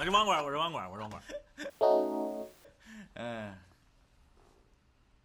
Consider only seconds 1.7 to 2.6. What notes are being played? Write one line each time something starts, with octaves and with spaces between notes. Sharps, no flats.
A3 C#4 D#4 F#4